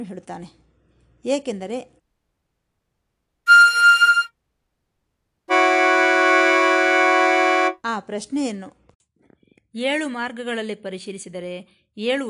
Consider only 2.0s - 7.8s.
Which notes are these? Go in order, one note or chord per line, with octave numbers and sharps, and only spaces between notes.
F6
E4 F#4 C#5 F#5 B5 D6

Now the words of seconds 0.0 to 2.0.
ಹೇಳುತ್ತಾನೆ. ಏಕೆಂದರೆ